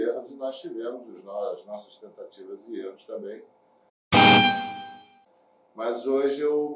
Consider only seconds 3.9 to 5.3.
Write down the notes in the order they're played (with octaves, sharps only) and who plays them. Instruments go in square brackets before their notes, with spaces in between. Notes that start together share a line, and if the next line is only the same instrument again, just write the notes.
[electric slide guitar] A#2 G3 B3 D#4 G#4 [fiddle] G5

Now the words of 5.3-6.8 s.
Mas hoje eu